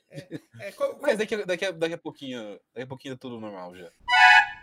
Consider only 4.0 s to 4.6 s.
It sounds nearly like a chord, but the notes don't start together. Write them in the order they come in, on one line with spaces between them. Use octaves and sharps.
B5 F#5 A5 G#5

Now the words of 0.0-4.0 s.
É, é, Mas daqui, daqui, a, daqui a pouquinho, daqui a pouquinho é tudo normal já.